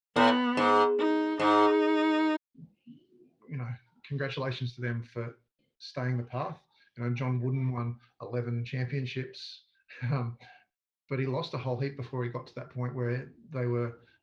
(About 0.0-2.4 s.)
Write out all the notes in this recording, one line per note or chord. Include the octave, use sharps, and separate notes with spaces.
A2 B3
G#2
D#4
G#2 D#4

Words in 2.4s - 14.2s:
you know congratulations to them for staying the path you know john wooden won 11 championships um, but he lost a whole heap before he got to that point where they were